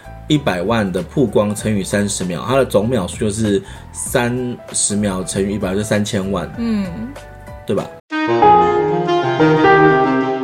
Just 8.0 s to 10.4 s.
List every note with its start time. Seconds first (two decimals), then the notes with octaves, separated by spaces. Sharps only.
8.10 D#4
8.26 A#2
8.42 F2 G#4
8.58 F4
8.75 D#3
8.91 F3
9.07 F4
9.23 C3
9.39 D#3 A#4
9.55 D#3
9.64 G4
9.72 D#3
9.88 C3
10.04 C3
10.21 C3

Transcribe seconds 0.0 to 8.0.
一百万的曝光乘以三十秒，它的总秒数就是三十秒乘以一百，就三千万，嗯，对吧？